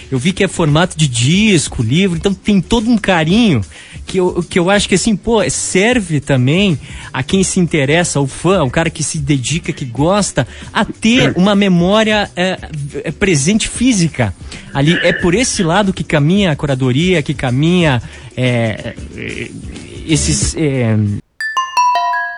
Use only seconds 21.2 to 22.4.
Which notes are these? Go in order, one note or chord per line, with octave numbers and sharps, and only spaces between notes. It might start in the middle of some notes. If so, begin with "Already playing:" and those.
A6
C6
B5
F5
G#6